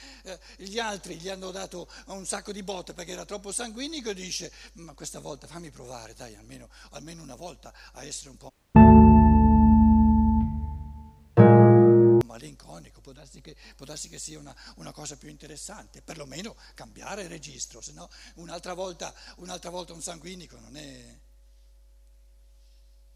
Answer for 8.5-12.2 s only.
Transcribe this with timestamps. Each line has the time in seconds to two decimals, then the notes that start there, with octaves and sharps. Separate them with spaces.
8.75 G#1 D2 A3 A5
11.37 A#2 G#3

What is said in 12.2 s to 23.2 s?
malinconico, può darsi che, può darsi che sia una, una, cosa più interessante, perlomeno cambiare registro, se no un'altra volta, un'altra volta un sanguinico non è...